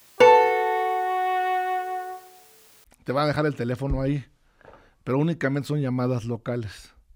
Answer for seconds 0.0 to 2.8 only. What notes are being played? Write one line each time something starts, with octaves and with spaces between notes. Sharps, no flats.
F#4 A4 B4